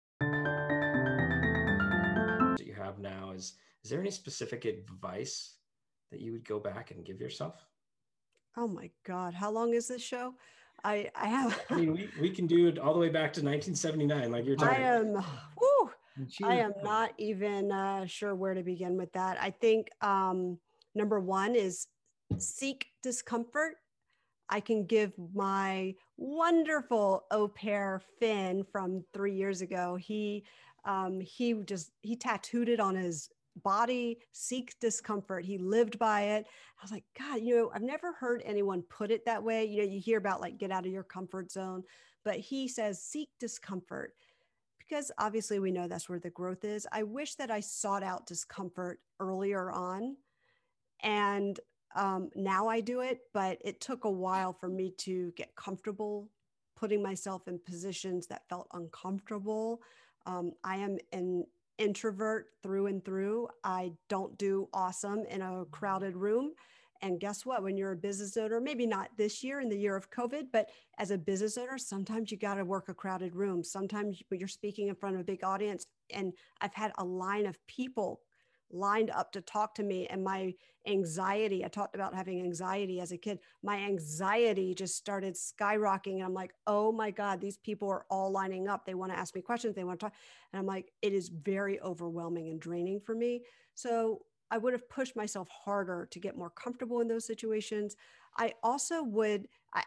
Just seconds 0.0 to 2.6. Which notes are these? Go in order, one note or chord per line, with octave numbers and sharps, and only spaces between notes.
D3 A6
A6
D4 G6
G6
D4 A#6
A6
C3 A6
G6
E2 A#6
A6
A3 A#6
A#6
G2 A6
F6
F3 A6
A6
A3 G6
G6
C4 E6